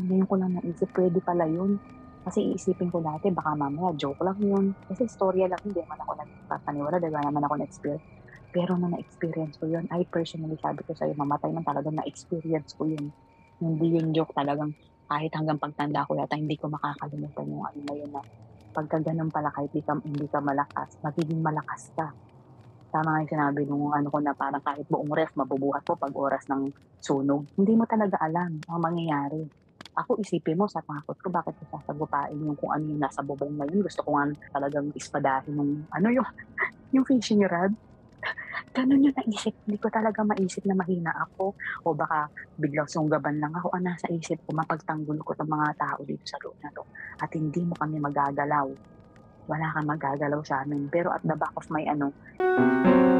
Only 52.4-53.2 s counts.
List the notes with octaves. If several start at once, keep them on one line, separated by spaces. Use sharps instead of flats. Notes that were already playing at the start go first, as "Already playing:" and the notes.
Already playing: F#4
C3
F#3 C4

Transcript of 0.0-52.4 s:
Ngayon ko lang naisip, pwede pala yun. Kasi iisipin ko dati, baka mamaya joke lang yun. Kasi storya lang, hindi man ako nagpapaniwala, dahil naman ako na-experience. Pero nung na-experience ko yun, I personally sabi ko sa'yo, mamatay man talaga na-experience ko yun. Hindi yung joke talagang kahit hanggang pagtanda ko yata, hindi ko makakalimutan yung ano na yun na pagka ganun pala kahit hindi ka, hindi ka malakas, magiging malakas ka. Tama nga yung sinabi nung ano ko na parang kahit buong ref, mabubuhat mo pag oras ng sunog. Hindi mo talaga alam ang mangyayari. Ako isipin mo sa takot ko, bakit ko sasagupain yung kung ano yung nasa bubong na yun. Gusto ko nga talagang ispadahin ng ano yung, yung fishing rod. Ganun yung naisip. Hindi ko talaga maisip na mahina ako o baka biglang sunggaban lang ako. Ang nasa isip ko, mapagtanggol ko ng mga tao dito sa loob na to. At hindi mo kami magagalaw. Wala kang magagalaw sa amin. Pero at the back of my ano,